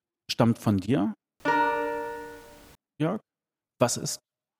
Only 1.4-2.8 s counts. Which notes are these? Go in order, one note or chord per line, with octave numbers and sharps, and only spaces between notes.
D4 A#4